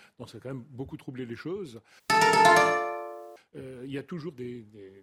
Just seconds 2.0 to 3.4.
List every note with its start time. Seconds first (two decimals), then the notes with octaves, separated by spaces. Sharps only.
2.10 A4
2.21 A#4
2.33 A4
2.45 F4
2.56 D5